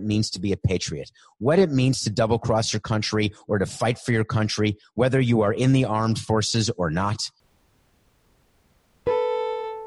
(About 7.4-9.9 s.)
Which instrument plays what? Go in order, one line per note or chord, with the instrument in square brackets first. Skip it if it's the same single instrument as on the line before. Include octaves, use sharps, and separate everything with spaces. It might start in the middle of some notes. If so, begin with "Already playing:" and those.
[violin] A4 [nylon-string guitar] B4